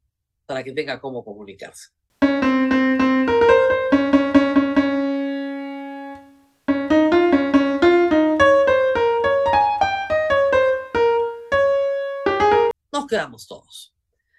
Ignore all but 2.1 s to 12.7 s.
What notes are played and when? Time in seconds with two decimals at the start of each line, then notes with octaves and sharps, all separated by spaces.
2.22 C#4
2.42 C4
2.71 C4
2.99 C4
3.28 A#4
3.41 A#4
3.49 C5
3.70 C5
3.92 C#4
4.13 C#4
4.34 C#4
4.56 C#4
4.76 C#4
6.68 C#4
6.90 D#4
7.12 F4
7.32 C#4
7.54 C#4
7.82 F4
8.11 D#4
8.40 C#5
8.67 C5
8.95 A#4
9.24 C#5
9.46 A#5
9.53 G#5
9.81 G5
10.10 D#5
10.30 C#5
10.53 C5
10.95 A#4
11.52 C#5
12.26 G4
12.40 G#4
12.51 A#4